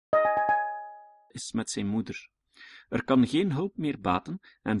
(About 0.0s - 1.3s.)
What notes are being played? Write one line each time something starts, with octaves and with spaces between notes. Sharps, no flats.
D#5
G#5
G#5
G#5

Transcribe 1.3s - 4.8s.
is met zijn moeder. Er kan geen hulp meer baten en